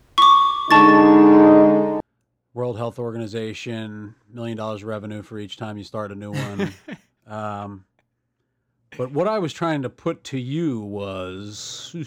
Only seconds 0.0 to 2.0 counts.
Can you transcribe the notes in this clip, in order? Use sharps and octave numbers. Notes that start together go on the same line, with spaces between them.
C#6 D6
D3 G#3 D#4 A5 C#6 A6